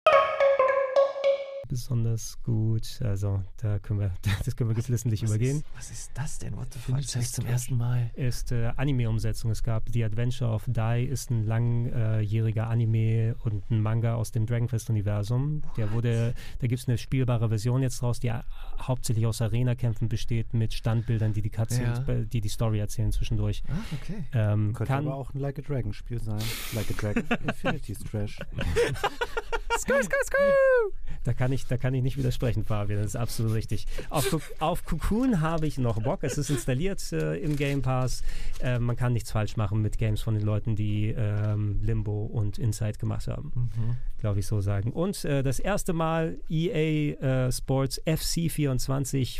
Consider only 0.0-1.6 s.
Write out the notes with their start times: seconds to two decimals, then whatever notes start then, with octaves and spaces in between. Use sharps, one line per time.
0.06 D#5
0.13 C#5
0.40 C#5
0.59 C5
0.68 C#5
0.96 C#5
1.24 C#5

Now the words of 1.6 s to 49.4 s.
besonders gut. Also da können wir, das können wir geflissentlich Was übergehen. Ist, was ist das denn? What the fuck? Das das zum ersten Mal. Ist äh, Anime-Umsetzung. Es gab The Adventure of Dai, ist ein langjähriger Anime und ein Manga aus dem Dragon Quest-Universum. Der wurde, da gibt es eine spielbare Version jetzt draus, die äh, hauptsächlich aus Arena-Kämpfen besteht, mit Standbildern, die die Cutscenes, Ja. die die Story erzählen zwischendurch. Ah, okay. Ähm, Könnte kann, aber auch ein Like a Dragon Spiel sein. Like a Dragon Infinity Trash. Da kann ich, da kann ich nicht widersprechen, Fabian. Das ist absolut richtig. Auf, auf Cocoon habe ich noch Bock. Es ist installiert äh, im Game Pass. Äh, man kann nichts falsch machen mit Games von den Leuten, die ähm, Limbo und Inside gemacht haben. Mhm. Glaube ich so sagen. Und äh, das erste Mal EA äh, Sports FC 24